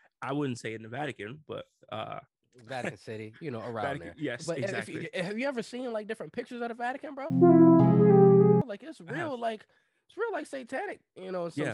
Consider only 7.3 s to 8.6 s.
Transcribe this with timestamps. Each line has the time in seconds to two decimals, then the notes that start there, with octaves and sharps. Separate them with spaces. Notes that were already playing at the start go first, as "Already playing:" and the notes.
Already playing: C3 F3 C4
7.41 F4
7.49 E4
7.79 C3 F3 G#3 G#4
7.99 G#4
8.10 G4
8.40 G#4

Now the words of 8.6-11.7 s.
Like it's real, like it's real, like satanic, you know, in some Yeah.